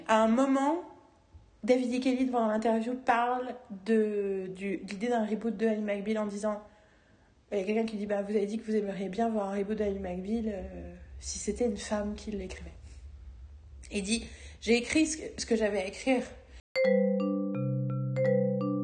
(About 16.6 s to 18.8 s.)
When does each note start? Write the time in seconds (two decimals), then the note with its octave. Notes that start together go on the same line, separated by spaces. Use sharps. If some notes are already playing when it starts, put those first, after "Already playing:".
16.76 C5
16.84 G3 B4
17.20 D4
17.55 C3
17.90 C3
18.16 C5
18.25 G3 B4
18.61 D4